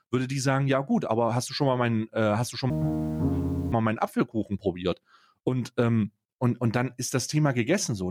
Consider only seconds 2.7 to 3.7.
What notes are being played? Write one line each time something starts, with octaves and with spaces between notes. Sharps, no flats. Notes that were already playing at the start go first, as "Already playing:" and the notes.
Already playing: D#2 D#3 D#4
D#2 D#3
F2 C#3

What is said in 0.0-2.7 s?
würde die sagen, ja gut, aber hast du schon mal meinen, äh, hast du schon